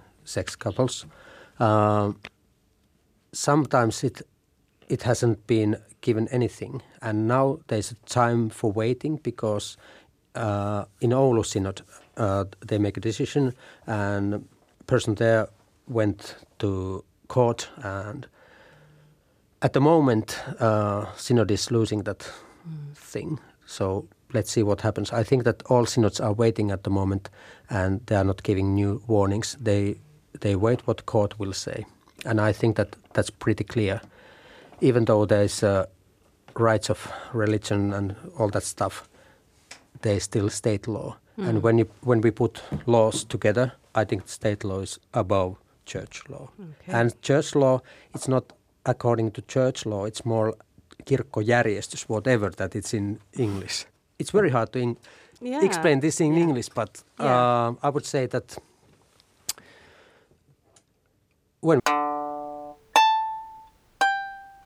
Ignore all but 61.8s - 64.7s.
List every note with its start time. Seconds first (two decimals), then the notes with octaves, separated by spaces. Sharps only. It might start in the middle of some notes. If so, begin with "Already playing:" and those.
61.86 D3
62.96 A5
64.01 G5